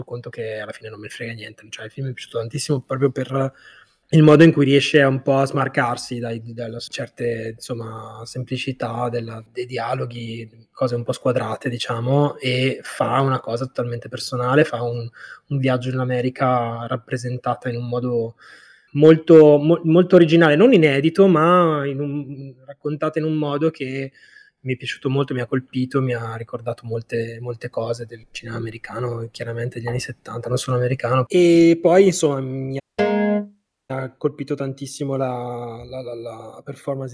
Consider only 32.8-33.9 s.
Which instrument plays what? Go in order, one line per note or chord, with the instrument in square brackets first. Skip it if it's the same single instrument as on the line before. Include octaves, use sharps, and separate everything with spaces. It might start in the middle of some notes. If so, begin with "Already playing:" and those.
[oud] G#3 A#3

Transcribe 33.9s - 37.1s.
ha colpito tantissimo la, la, la, la performance